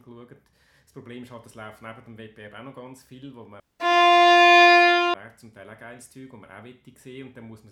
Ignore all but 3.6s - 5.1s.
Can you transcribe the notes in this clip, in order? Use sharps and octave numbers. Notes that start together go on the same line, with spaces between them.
F4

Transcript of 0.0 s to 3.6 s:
geschaut. Das Problem ist halt, es läuft neben dem Wettbewerb auch noch ganz viel, wo man